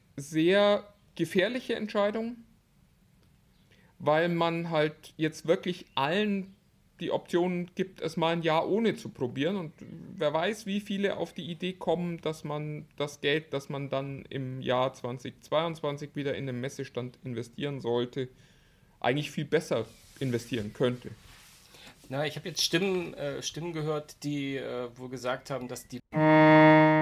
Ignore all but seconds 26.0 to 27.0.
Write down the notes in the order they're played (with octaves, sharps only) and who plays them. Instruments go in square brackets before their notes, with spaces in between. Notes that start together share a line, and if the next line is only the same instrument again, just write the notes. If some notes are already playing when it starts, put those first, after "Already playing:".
[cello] D#3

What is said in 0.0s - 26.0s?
sehr gefährliche Entscheidung, weil man halt jetzt wirklich allen die Option gibt, es mal ein Jahr ohne zu probieren. Und wer weiß, wie viele auf die Idee kommen, dass man das Geld, das man dann im Jahr 2022 wieder in den Messestand investieren sollte, eigentlich viel besser investieren könnte. Na, ich habe jetzt Stimmen, äh, Stimmen gehört, die äh, wohl gesagt haben, dass die